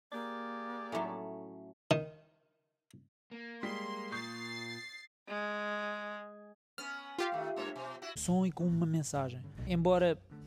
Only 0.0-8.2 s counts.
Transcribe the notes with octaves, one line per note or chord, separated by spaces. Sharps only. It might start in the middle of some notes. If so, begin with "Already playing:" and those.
A#3 G4 G#4 D5
A2 F#3 A3 C#4
D#3
A#3
G3 G#3 C6 B6
A#2 C#6 D#6 G6 A6 C7
G#3
B3 C#4 F6
F4 G4 F5
D#3 A3
G2 A3 C#5
B2
E4 F#4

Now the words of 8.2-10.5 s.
som e com uma mensagem. Embora